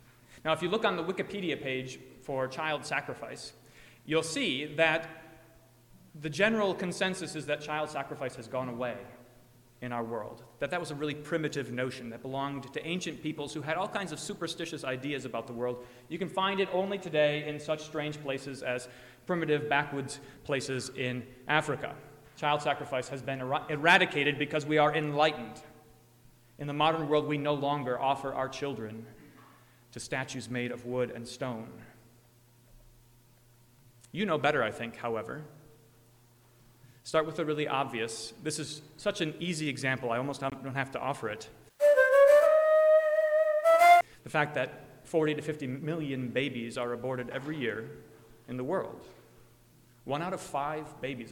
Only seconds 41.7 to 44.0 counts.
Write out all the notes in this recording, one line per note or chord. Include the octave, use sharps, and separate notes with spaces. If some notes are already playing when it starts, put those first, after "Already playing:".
D5
C5
C#5
D5
E5
D#5
E5
F5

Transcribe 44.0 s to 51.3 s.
The fact that 40 to 50 million babies are aborted every year in the world. One out of five babies.